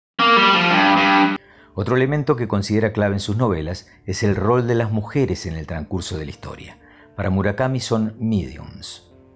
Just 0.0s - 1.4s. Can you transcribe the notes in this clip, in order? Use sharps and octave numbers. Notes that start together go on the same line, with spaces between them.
A#3
G3
F3
G2
G2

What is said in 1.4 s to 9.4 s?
Otro elemento que considera clave en sus novelas es el rol de las mujeres en el transcurso de la historia. Para Murakami son mediums,